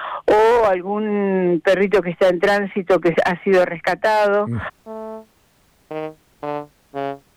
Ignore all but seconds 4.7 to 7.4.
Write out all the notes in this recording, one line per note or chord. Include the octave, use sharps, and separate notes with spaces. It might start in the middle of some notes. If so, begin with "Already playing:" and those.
A3
D#3
D3
C#3